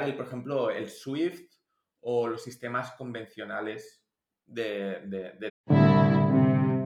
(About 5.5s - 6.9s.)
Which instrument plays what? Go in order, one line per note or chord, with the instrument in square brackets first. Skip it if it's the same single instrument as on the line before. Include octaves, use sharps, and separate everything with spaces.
[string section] C2 E4 [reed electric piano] A2 D3
[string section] C3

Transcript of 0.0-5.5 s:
el, por ejemplo, el SWIFT o los sistemas convencionales de, de